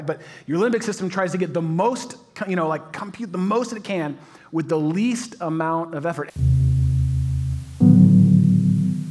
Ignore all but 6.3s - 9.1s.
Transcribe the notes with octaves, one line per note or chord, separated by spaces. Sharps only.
D#2 C3
A2 D3 D#3 F#3 B3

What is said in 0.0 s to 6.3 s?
But your limbic system tries to get the most, you know, like compute the most it can with the least amount of effort.